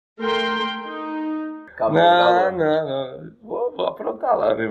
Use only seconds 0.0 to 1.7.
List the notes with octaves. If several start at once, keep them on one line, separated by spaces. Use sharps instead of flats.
A3 A#4 G5 C6
D#4